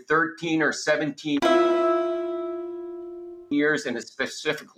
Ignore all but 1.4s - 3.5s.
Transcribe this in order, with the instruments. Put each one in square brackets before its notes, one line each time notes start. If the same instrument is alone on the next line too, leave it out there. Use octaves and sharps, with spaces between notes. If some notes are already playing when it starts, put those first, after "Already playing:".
[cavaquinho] E4 E5 [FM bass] F4